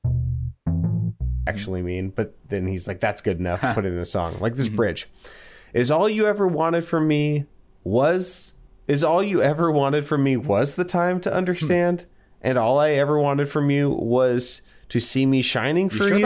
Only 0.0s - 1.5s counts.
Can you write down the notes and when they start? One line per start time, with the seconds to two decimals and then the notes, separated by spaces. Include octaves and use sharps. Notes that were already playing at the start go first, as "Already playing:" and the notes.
0.04 D#1 B2
0.67 F2 E3 C4
0.83 G1 A2 E3 F3
1.20 B1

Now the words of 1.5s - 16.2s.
actually mean but then he's like that's good enough put it in a song. Like this mm-hmm. bridge. Is all you ever wanted from me was is all you ever wanted from me was the time to hmm. understand and all i ever wanted from you was to see me shining for You you,